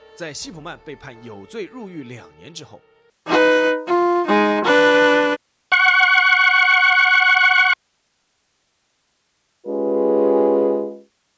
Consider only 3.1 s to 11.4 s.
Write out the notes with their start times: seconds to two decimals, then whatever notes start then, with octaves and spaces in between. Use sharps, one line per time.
3.27 D#4 B4
3.87 F4
4.27 G#3 D#4
4.64 D4 B4
5.72 F#5 C#6
9.67 G#3 C#4 F4 G4 G#4 B4